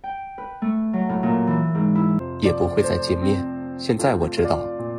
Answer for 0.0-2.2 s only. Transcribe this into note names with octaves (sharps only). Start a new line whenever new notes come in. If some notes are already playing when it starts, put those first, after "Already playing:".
G5
B4
A3
F#3
A2
A#2
E3
G#2
E4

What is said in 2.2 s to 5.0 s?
也不会再见面。现在我知道，